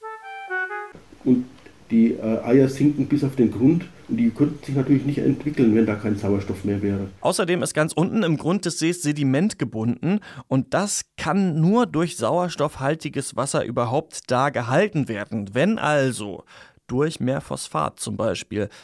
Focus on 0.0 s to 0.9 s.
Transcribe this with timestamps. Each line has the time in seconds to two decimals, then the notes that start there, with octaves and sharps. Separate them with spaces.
0.01 A4
0.22 G5
0.49 F#4
0.69 G#4